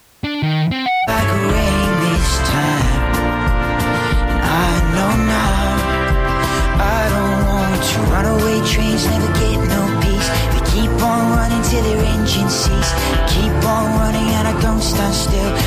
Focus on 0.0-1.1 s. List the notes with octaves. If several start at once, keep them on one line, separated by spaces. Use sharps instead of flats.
D4
D#3
C4
F#5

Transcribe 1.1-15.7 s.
Don't stand still.